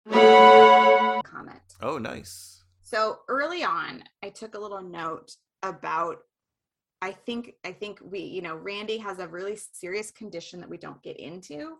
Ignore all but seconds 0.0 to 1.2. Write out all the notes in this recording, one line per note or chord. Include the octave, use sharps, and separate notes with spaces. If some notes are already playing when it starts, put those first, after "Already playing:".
A3 A4 C#5 F#5 B5